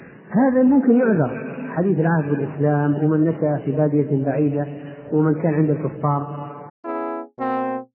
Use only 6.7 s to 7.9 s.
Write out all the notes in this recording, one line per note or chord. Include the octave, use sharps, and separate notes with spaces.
B3 C#4 E4 G#4
B2 A#3 C4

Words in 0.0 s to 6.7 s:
هذا ممكن يعذر. حديث العهد بالإسلام ومن نشأ في بادية بعيدة ومن كان عند الكفار.